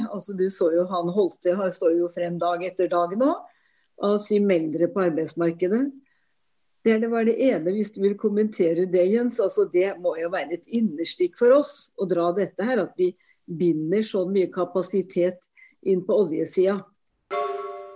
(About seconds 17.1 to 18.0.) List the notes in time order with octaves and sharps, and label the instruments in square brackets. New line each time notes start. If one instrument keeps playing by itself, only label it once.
[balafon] G4 G#4 D5 F5 C#6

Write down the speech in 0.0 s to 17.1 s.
Altså, du så jo Han Holte står jo frem dag etter dag nå og sier meld på arbeidsmarkedet. Det var det ene, hvis du vil kommentere det, Jens. Altså, det må jo være et innerstikk for oss å dra dette her. At vi binder så mye kapasitet inn på oljesida.